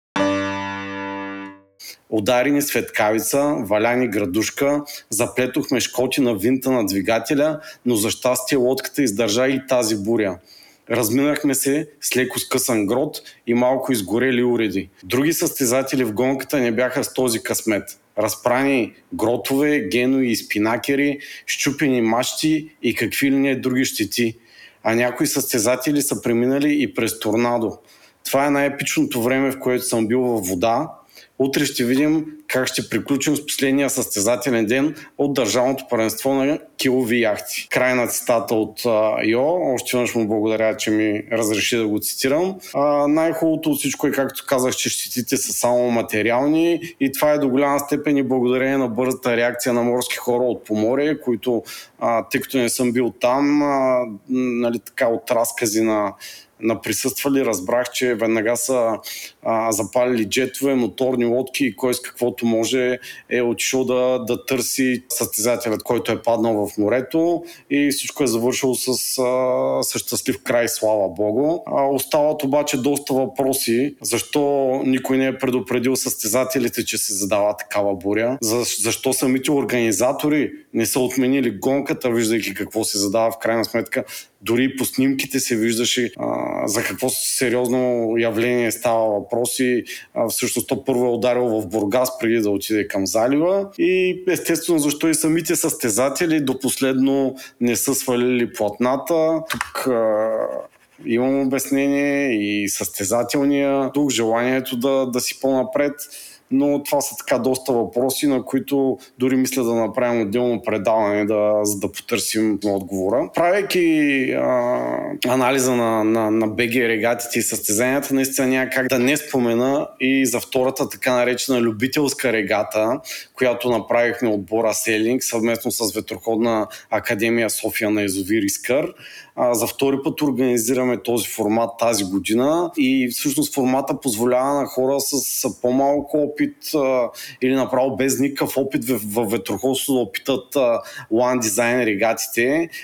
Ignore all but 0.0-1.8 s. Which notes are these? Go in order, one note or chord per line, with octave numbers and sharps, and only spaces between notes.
G2 D5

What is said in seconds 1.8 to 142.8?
Удари ни светкавица, валяни градушка, заплетохме шкоти на винта на двигателя, но за щастие лодката издържа и тази буря. Разминахме се с леко скъсан грот и малко изгорели уреди. Други състезатели в гонката не бяха с този късмет. Разпрани гротове, генои и спинакери, щупени мачти и какви ли не други щети. А някои състезатели са преминали и през торнадо. Това е най-епичното време, в което съм бил във вода Утре ще видим как ще приключим с последния състезателен ден от Държавното първенство на килови яхти. Край на цитата от Йо. Още веднъж му благодаря, че ми разреши да го цитирам. А, най-хубавото от всичко е, както казах, че щетите са само материални и това е до голяма степен и благодарение на бързата реакция на морски хора от поморие, които, а, тъй като не съм бил там, а, нали, така от разкази на на присъствали, разбрах, че веднага са а, запалили джетове, моторни лодки и кой с каквото може е отишъл да, да търси състезателят, който е паднал в морето и всичко е завършило с, а, с щастлив край, слава Богу. А, остават обаче доста въпроси, защо никой не е предупредил състезателите, че се задава такава буря, За, защо самите организатори не са отменили гонката, виждайки какво се задава в крайна сметка дори по снимките се виждаше а, за какво сериозно явление става въпрос и всъщност то първо е ударил в Бургас преди да отиде към залива и естествено защо и самите състезатели до последно не са свалили платната. Тук а, имам обяснение и състезателния дух, желанието да, да си по-напред но това са така доста въпроси, на които дори мисля да направим отделно предаване, да, за да потърсим отговора. Правейки а, анализа на, на, на БГ регатите и състезанията, наистина няма как да не спомена и за втората така наречена любителска регата, която направихме отбора Селинг съвместно с Ветроходна академия София на Езовир Искър. За втори път организираме този формат тази година и всъщност формата позволява на хора с, по-малко опит а, или направо без никакъв опит в, в ветроходство да опитат а, Design регатите.